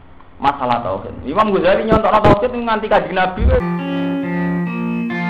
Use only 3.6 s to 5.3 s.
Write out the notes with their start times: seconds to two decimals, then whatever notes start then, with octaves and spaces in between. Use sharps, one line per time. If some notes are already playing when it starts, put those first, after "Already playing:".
Already playing: F3 G4
3.79 C#4
4.23 F3
4.67 A#3
5.10 F3 F4